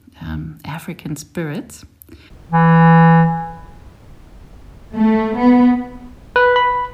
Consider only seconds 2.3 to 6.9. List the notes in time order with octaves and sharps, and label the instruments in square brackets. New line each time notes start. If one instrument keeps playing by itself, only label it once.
[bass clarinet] E3
[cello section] A3
B3
[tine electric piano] B4
B5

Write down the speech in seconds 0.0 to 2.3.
ähm, African Spirits,